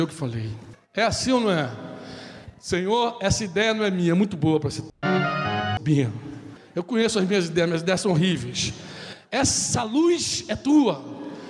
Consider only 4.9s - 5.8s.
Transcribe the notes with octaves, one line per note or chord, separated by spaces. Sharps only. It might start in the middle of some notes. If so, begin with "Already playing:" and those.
D3 F#3 F5
D#5
G#2 F#5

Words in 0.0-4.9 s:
eu que falei. É assim ou não é? Senhor, essa ideia não é minha, é muito boa para ser